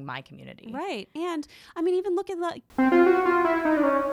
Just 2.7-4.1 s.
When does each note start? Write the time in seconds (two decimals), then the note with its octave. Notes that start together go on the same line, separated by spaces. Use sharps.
2.78 C4
2.92 F4
3.06 F#4
3.26 F4
3.45 E4
3.65 D#4
3.77 D4
3.83 C#4